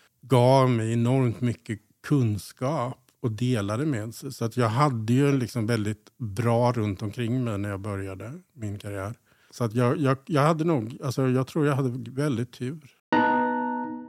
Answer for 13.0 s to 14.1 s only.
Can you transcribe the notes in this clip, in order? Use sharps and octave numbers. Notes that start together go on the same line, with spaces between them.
B3 D#4 A5 A#5 F#6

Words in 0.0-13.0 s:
gav mig enormt mycket kunskap och delade med sig. Så att jag hade ju liksom väldigt bra runt omkring mig när jag började min karriär. Så att jag, jag, jag hade nog, alltså jag tror jag hade väldigt tur